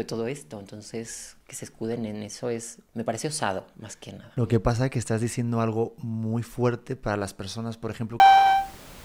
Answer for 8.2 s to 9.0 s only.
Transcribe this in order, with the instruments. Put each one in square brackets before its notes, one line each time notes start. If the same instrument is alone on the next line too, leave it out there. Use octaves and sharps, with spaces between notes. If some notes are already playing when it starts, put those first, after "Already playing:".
Already playing: [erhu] G5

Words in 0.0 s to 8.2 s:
de todo esto. Entonces, que se escuden en eso es, me parece osado, más que nada. Lo que pasa es que estás diciendo algo muy fuerte para las personas, por ejemplo,